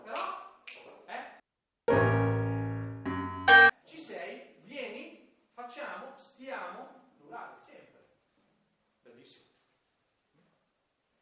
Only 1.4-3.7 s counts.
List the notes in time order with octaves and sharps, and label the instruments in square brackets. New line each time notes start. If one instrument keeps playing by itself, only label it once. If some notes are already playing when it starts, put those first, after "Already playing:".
[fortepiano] A1 C#4 A#4
F#2
[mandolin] A#3 G5